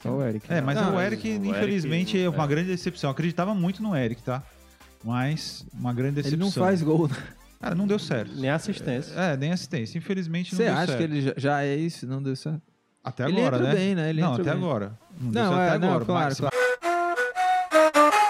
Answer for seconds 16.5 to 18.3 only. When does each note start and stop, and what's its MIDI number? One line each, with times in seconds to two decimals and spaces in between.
16.53 16.73 71
16.82 17.13 65
17.16 17.30 71
17.34 17.60 78
17.72 17.87 63
17.94 18.08 62
18.11 18.24 80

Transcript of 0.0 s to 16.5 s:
Só o Eric. É, mas Não, o Eric, o Eric, infelizmente, é uma é. grande decepção. Eu acreditava muito no Eric, tá? Mas uma grande Ele decepção. não faz gol. né? Cara, não deu certo. Nem assistência. É, nem assistência. Infelizmente não Você deu acha certo. que ele já, já é isso? Não deu certo? Até ele agora, entra né? bem, né? Ele não, entra até bem. agora. Não, Não, é, até não, agora. claro, mas claro.